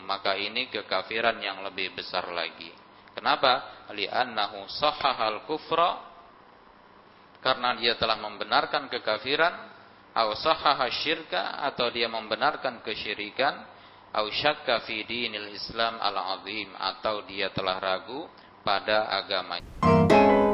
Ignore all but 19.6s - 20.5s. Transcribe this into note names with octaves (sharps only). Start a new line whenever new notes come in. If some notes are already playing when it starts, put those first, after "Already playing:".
E2 G2 A#3 A#4 E5 C6
G#1 G#3 C#4 A4 E5 G#5
B4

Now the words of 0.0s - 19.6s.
maka ini kekafiran yang lebih besar lagi. Kenapa? Li'annahu sahahal kufra karena dia telah membenarkan kekafiran, atau sahaha syirka atau dia membenarkan kesyirikan au syakka fi dinil Islam al-azim atau dia telah ragu pada agama